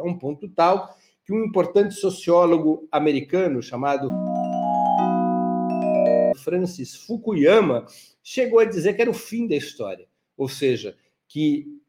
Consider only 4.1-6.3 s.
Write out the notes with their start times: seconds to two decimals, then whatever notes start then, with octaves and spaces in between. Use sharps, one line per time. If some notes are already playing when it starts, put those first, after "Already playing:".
Already playing: F#3 B3 D#4 D#5
4.27 F5
4.35 F#5
4.44 F5
4.53 F#5
4.63 G#5
4.74 G#5
4.86 G5
4.97 F#3 B3 D#4 F#4 F5
5.70 E5
5.82 D#5
5.94 D5
6.06 A#4